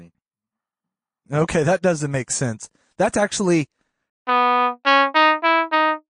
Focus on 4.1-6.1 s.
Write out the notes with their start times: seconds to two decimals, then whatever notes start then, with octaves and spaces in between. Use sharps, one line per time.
4.28 B3
4.86 C#4
5.15 D#4
5.43 E4
5.72 D#4